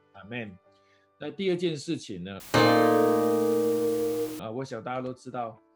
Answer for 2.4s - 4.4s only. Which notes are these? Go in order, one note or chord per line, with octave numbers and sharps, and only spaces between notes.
A#2 A3 D#4 F4 A4 A#4 D5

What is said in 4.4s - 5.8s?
啊，我想大家都知道。